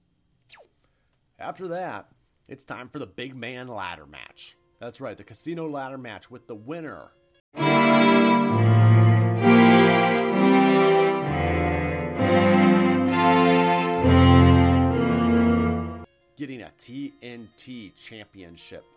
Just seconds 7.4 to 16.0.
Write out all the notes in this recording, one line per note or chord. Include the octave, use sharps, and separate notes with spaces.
D3 G3 A#3 E4
A2 F3 A#3
F3 A#3 E4 G4
E3 G3 C4 G4
E2 D3 F3
G2 F3 C4
F3 C4 F4 A4
F2 C3 F3 C4
F2 E3 A#3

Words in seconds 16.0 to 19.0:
getting a TNT championship